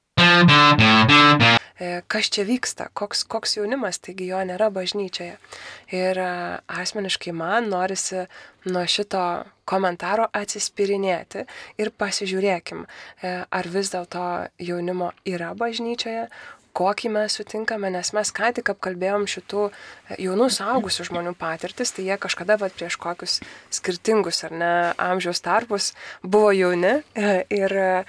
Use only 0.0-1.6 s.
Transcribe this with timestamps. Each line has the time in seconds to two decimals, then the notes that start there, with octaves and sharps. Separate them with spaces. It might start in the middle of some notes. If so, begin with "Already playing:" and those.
0.18 F3
0.48 D3
0.79 A2
1.09 D3
1.40 A#2